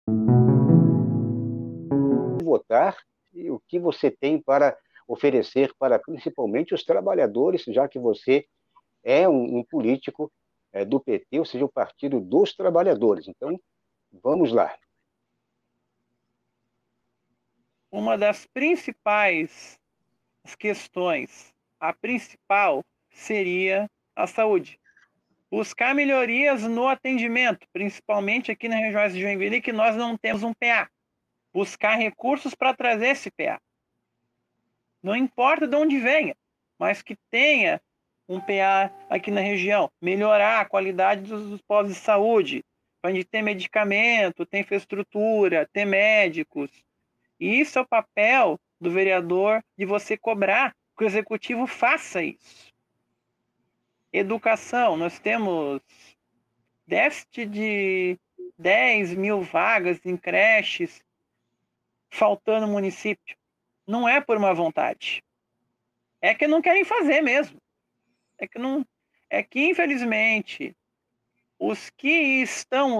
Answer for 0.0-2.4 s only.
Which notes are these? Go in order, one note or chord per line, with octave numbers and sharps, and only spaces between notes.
A2
B2
C#3
E3
C#3
B2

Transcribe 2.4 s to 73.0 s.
votar e o que você tem para oferecer para principalmente os trabalhadores, já que você é um, um político é, do PT, ou seja, o Partido dos Trabalhadores. Então, vamos lá. uma das principais questões, a principal seria a saúde. Buscar melhorias no atendimento, principalmente aqui na região de Joinville, que nós não temos um PA. Buscar recursos para trazer esse PA. Não importa de onde venha, mas que tenha um PA aqui na região. Melhorar a qualidade dos, postos de saúde, para a gente ter medicamento, ter infraestrutura, ter médicos, e isso é o papel do vereador de você cobrar que o executivo faça isso. Educação, nós temos déficit de 10 mil vagas em creches faltando no município. Não é por uma vontade. É que não querem fazer mesmo. É que não. É que, infelizmente, os que estão